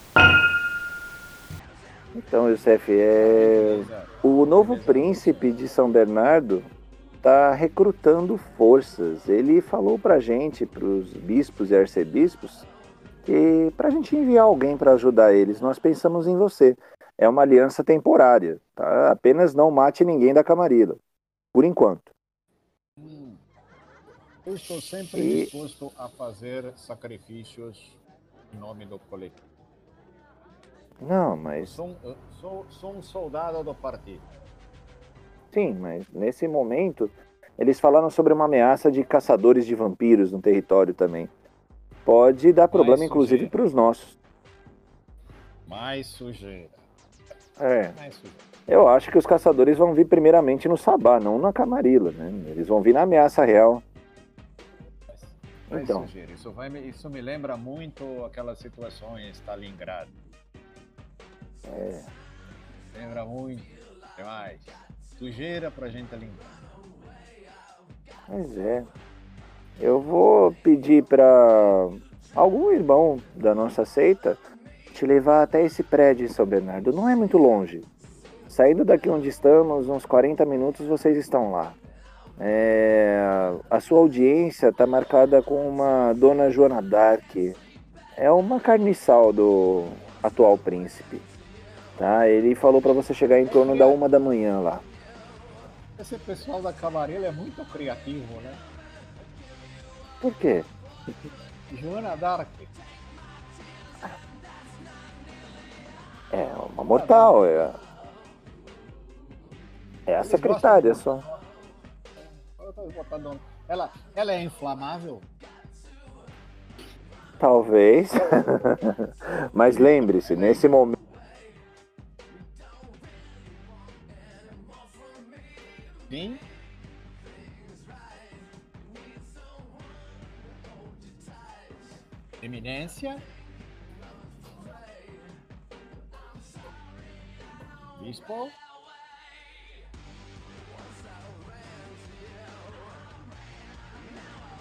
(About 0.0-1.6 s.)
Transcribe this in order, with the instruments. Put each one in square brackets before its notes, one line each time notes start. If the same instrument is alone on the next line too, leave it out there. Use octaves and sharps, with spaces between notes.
[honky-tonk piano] F6 D#7 F7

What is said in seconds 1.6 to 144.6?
Então, Youssef, é... o novo príncipe de São Bernardo está recrutando forças. Ele falou para gente, para os bispos e arcebispos, que para a gente enviar alguém para ajudar eles, nós pensamos em você. É uma aliança temporária, tá? Apenas não mate ninguém da Camarilla, por enquanto. Hum. Eu estou sempre E- disposto a fazer sacrifícios em nome do coletivo. Não, mas Sou, um- sou, sou um soldado do partido. sim, mas nesse momento eles falaram sobre uma ameaça de caçadores de vampiros no território também. Pode dar problema, inclusive, para os nossos. Mais sujeira. É, eu acho que os caçadores vão vir primeiramente no Sabá, não na Camarilla, né? Eles vão vir na ameaça real. Mais Então. sujeira. Isso, vai me, isso me lembra muito aquelas situações em Stalingrado. É, Lembra muito. Demais. Sujeira pra gente limpar. Pois é. Eu vou pedir para algum irmão da nossa seita te levar até esse prédio em São Bernardo. Não é muito longe. Saindo daqui onde estamos, uns 40 minutos vocês estão lá. É, a sua audiência está marcada com uma dona Joana Dark. É uma carniçal do atual príncipe. Tá? Ele falou para você chegar em torno da uma da manhã lá. Esse pessoal da Camarilla é muito criativo, né? Por quê? Joana Dark. É uma mortal, é, é a secretária só. Botando- Ela, ela é inflamável? Talvez. Mas lembre-se, nesse momento. Sim. Eminência. Baseball?